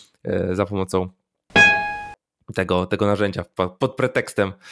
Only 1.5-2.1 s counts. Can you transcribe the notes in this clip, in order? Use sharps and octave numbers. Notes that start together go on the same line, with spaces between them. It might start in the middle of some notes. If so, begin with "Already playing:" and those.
G#5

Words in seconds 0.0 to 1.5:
e, za pomocą